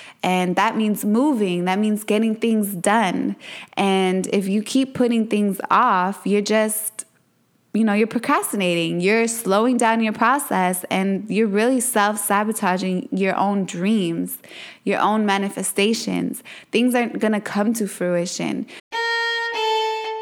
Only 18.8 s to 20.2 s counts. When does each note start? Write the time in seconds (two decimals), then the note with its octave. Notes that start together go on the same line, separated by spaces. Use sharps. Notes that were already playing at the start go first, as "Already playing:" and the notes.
18.92 A#4
19.53 A4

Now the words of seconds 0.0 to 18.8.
And that means moving, that means getting things done. And if you keep putting things off, you're just you know, you're procrastinating, you're slowing down your process, and you're really self sabotaging your own dreams, your own manifestations. Things aren't gonna come to fruition